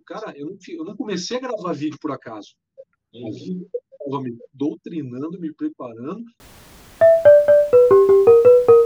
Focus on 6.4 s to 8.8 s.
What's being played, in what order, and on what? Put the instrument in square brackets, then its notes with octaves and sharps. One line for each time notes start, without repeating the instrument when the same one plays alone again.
[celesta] E5
D5
D5
B4
G4
G4
A#4
B4
A#4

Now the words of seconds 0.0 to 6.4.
Cara, eu não, eu não comecei a gravar vídeo por acaso. Eu estava me doutrinando, me preparando